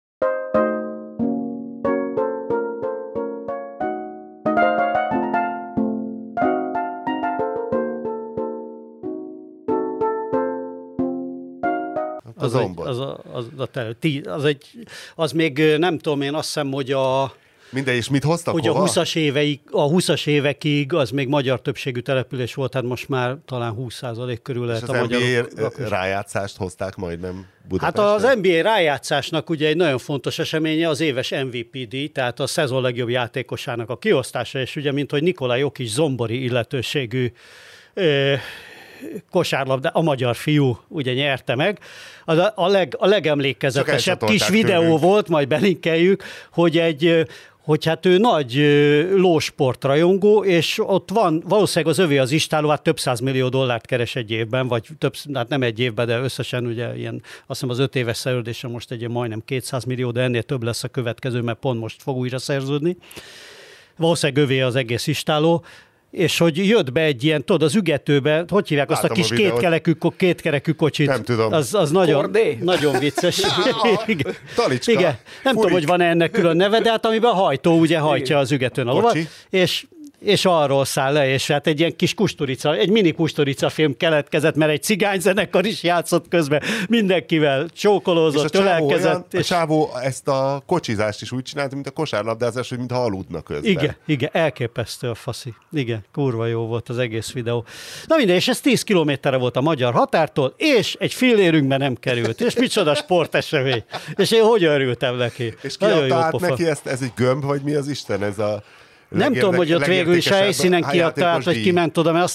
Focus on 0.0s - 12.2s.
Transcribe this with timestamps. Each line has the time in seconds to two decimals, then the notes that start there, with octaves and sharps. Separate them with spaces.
0.22 C5 D#5
0.54 A3 D#4 F#4 C5 D#5
1.19 A#3 C#4 F#4
1.85 A#3 C#4 F#4 A#4 C#5
2.17 A4 C5
2.50 A3 C#4 F4 A#4 C#5
2.82 A4 C5
3.15 A3 C#4 F4 A#4 C#5
3.48 C#5 F5
3.80 A3 D#4 F#4 D#5 F#5
4.45 A3 D#4 F#4 D#5 F#5
4.57 F5
4.62 C5 D#5
4.78 C#5 F5
4.95 D#5 F#5
5.11 A3 C4 F4 A5
5.23 A#5
5.34 F5 A5
5.77 A3 C4 F4
6.37 F5
6.41 C4 D#4 F#4 D#5 F#5
6.75 F5 A5
7.07 C4 D#4 F#4 F#5 A#5
7.23 F5 A5
7.39 A4 C5
7.56 A#4
7.72 A#3 D#4 F#4 A4 C5
8.05 A4
8.37 A#3 D#4 F#4 A4 C5
9.03 C4 D#4 F#4
9.68 C4 D#4 F#4 A4
10.01 A4
10.33 C4 F4 A4 C5
10.99 C4 F4
11.63 C4 D#4 F#4 C#5 F5
11.96 D#5 F#5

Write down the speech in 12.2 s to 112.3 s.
Jó, az, az zombor. Egy, az, a, az, a, az, egy, az még nem tudom én, azt hiszem, hogy a minden, és mit hoztak Hogy hova? a 20-as, éveik, a 20 évekig az még magyar többségű település volt, hát most már talán 20% körül lehet és a magyar. rájátszást hozták majdnem Budapesten? Hát az NBA rájátszásnak ugye egy nagyon fontos eseménye az éves MVP díj, tehát a szezon legjobb játékosának a kiosztása, és ugye, mint hogy Nikolaj Jokic zombori illetőségű ö, kosárlabda, a magyar fiú ugye nyerte meg. A, a, leg, a legemlékezetesebb kis videó tőlünk. volt, majd belinkeljük, hogy egy hogy hát ő nagy lósportrajongó, és ott van, valószínűleg az övé az istáló, hát több száz millió dollárt keres egy évben, vagy több, hát nem egy évben, de összesen ugye ilyen, azt hiszem az öt éves szerződése most egy majdnem 200 millió, de ennél több lesz a következő, mert pont most fog újra szerződni. Valószínűleg övé az egész istáló, és hogy jött be egy ilyen, tudod, az ügetőbe, hogy hívják Látom azt a kis a kétkerekű, kétkerekű kocsit? Nem tudom. Az, az nagyon, Kordé? nagyon vicces. Igen. Talicska. Igen. Nem Furik. tudom, hogy van -e ennek külön neve, de hát amiben a hajtó ugye hajtja az ügetőn a lovat, és és arról száll le, és hát egy ilyen kis kusturica, egy mini kusturica film keletkezett, mert egy cigányzenekar is játszott közben, mindenkivel csókolózott, és a ölelkezett. Olyan, és... A csávó ezt a kocsizást is úgy csinálta, mint a kosárlabdázás, hogy mintha aludna közben. Igen, igen, elképesztő a faszi. Igen, kurva jó volt az egész videó. Na minden, és ez 10 kilométerre volt a magyar határtól, és egy fillérünkben nem került. És micsoda sportesemény. És én hogy örültem neki. És ki neki ezt, ez egy gömb, vagy mi az Isten, ez a nem tudom, hogy ott végül is a helyszínen kiadta át, vagy kiment oda, mert azt